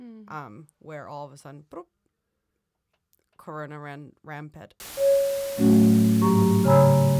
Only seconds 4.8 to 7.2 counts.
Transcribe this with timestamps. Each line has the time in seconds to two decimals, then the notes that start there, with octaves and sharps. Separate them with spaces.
4.97 C#5
5.57 A2 F#3 A3 C#4 F#4
6.22 G#2 F#3 G4 A#5 C#6
6.64 C#3 C#5 G#5 A#5 B5 E6